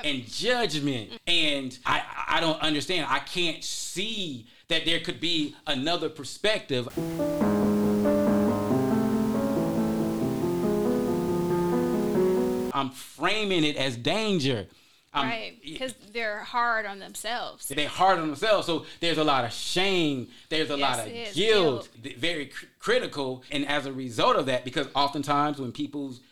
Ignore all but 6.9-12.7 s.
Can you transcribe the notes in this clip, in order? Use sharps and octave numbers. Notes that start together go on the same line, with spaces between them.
E3
D4
G#2
G#2
G#2
D4
G#2
G#2
C3
A3
A3
C#4
E3
A3
E3
C3
F3
G#3
B3
F3
F3
F3
B3
G#3
F#3
B3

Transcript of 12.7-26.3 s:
I'm framing it as danger. I'm- right because they're hard on themselves. they're hard on themselves. So there's a lot of shame. There's a lot of guilt. Guilt. Very cr- critical. And as a result of that, because oftentimes when people